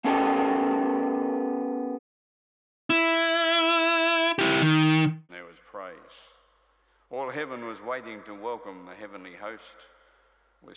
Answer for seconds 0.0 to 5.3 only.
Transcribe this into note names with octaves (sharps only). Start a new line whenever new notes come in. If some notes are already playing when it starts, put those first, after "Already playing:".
A3 B3 C#4 G4 A4 A#4
E4
E4 G4
D#3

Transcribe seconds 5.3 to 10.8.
there was praise. All heaven was waiting to welcome the heavenly host with